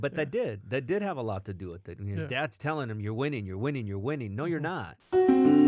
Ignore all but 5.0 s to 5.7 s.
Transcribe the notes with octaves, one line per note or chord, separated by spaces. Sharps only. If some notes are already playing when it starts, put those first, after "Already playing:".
F#4
C4
D3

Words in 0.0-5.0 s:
But that did that did have a lot to do with it. His Yeah. dad's telling him, "You're winning, you're winning, you're winning." No, you're not.